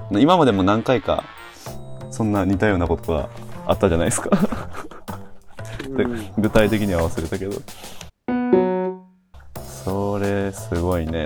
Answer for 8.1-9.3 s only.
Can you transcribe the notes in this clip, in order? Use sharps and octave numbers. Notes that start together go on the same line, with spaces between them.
B3
F#3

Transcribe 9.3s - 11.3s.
それ、すごいね。